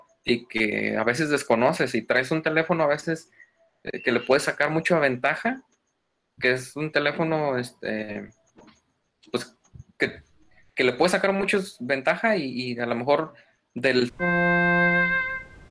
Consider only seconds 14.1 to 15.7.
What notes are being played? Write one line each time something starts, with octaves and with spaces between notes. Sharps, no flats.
F3 C5